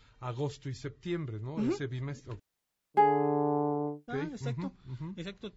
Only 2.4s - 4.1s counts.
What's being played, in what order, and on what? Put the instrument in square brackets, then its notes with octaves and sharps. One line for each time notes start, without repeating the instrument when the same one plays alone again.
[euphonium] D3 [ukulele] G#4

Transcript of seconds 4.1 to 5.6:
Ah, exacto. Exacto.